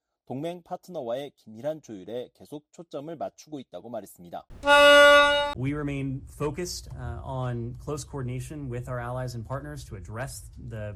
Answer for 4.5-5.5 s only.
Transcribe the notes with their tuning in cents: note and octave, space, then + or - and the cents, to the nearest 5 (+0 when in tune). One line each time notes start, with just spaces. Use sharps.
D4 -30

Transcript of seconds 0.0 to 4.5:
동맹 파트너와의 긴밀한 조율에 계속 초점을 맞추고 있다고 말했습니다.